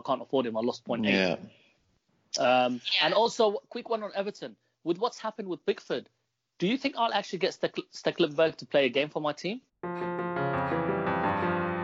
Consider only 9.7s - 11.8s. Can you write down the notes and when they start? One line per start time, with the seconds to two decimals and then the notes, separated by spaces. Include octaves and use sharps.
9.83 F3
10.01 F3
10.19 F3
10.36 C#3
10.53 F2
10.72 E3
10.89 G3
11.07 F2
11.24 G2
11.42 F3